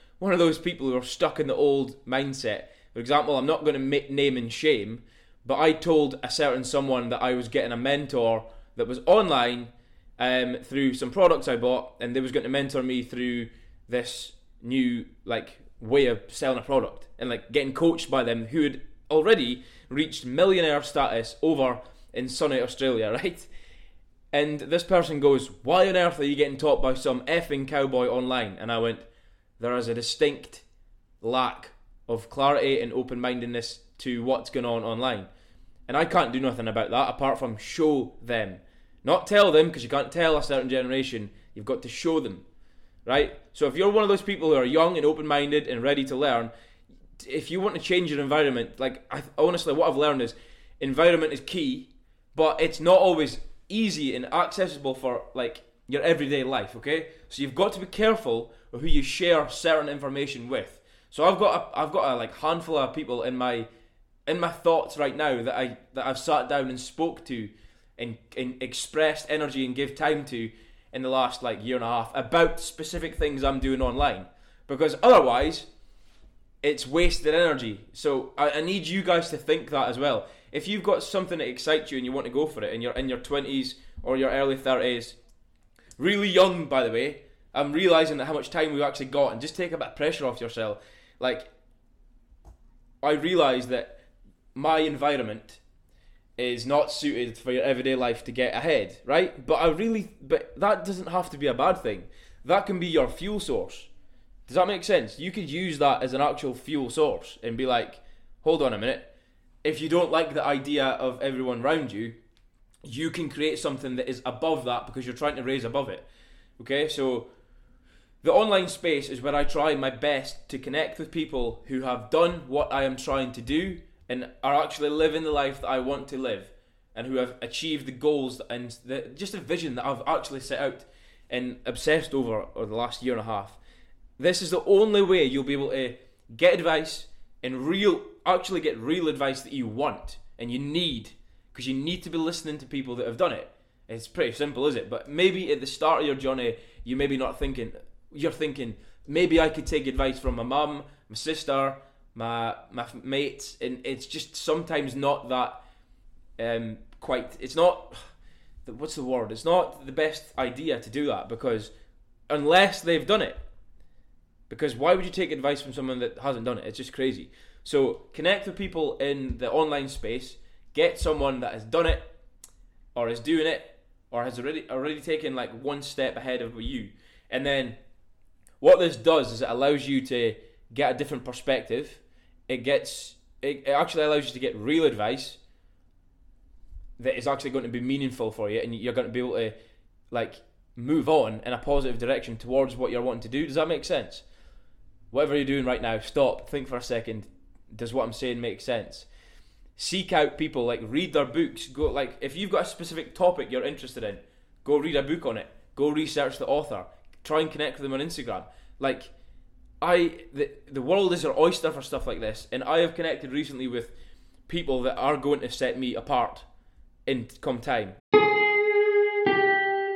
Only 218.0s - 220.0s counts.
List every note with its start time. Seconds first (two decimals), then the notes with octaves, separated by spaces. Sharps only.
218.14 G#4
219.26 G4